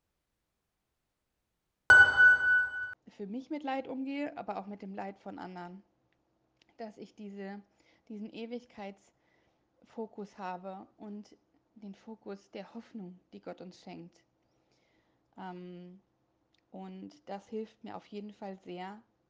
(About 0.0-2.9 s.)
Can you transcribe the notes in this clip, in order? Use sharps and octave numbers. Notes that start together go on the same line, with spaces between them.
F#6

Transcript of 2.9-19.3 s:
für mich mit Leid umgehe, aber auch mit dem Leid von anderen. Dass ich diese, diesen Ewigkeitsfokus habe und den Fokus der Hoffnung, die Gott uns schenkt. Ähm, und das hilft mir auf jeden Fall sehr